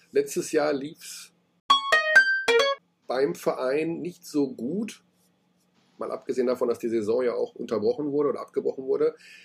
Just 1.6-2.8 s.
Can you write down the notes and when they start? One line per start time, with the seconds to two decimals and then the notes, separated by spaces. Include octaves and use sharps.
1.70 C#6
1.92 D#5
2.15 G6
2.48 A#4
2.59 C#5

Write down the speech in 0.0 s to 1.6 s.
Letztes Jahr lief's